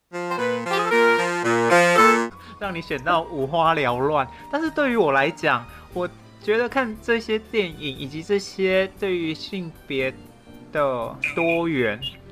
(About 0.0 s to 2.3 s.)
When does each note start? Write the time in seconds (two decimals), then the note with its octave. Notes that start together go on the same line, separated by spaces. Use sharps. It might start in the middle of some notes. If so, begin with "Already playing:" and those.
0.12 F3
0.31 C5
0.38 A#2 B4
0.65 F3
0.70 G4
0.77 G#4
0.84 A4
0.91 A#2 A#4
1.17 F3
1.44 A#2
1.70 F3
1.96 A#2 A4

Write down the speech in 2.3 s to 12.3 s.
让你选到五花缭乱。但是对于我来讲，我觉得看这些电影以及这些对于性别的多元，